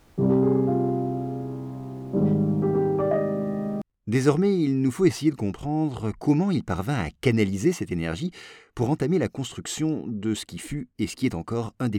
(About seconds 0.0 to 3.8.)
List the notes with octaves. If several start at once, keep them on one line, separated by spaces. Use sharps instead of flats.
C2 C3 G3 G4
G4
G#4
G4
F4
G#2 D#3 G3
G4
G4
D5
D#5